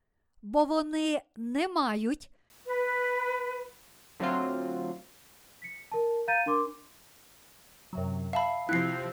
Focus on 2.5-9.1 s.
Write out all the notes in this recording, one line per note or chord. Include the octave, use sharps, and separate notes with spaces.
B4
D3 F#3 A3 C4 F4
B6 C#7
A#4 A5
F5 A#5 G6 A6 D#7
D4 A#4 C6 D6
F#2 C3 F#3
E5 F5 A5 B5 C7
C3 F3 C4 E4 F#6 C7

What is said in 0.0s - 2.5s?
бо вони не мають